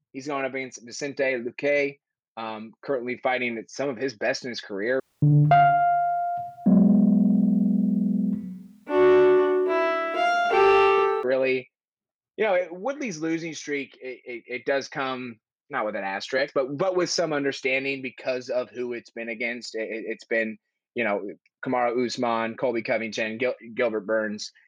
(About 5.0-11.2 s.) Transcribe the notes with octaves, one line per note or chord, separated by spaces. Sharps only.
D3
F5
F#3 G#3 B3
D4 F#4
E4
F5
G4 A4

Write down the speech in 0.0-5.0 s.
He's going up against Vicente Luque, um, currently fighting some of his best in his career.